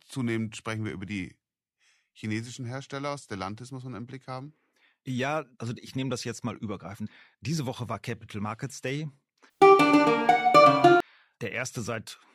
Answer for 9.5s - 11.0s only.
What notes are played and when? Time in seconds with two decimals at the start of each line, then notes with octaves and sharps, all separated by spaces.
9.62 G4
9.79 D4
9.93 D4
10.07 A#3
10.29 F#5
10.54 D5
10.66 C#3
10.84 F4